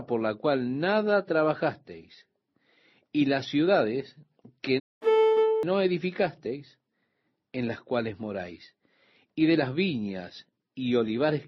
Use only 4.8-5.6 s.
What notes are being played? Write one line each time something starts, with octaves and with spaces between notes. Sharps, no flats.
A4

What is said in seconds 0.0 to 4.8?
por la cual nada trabajasteis, y las ciudades que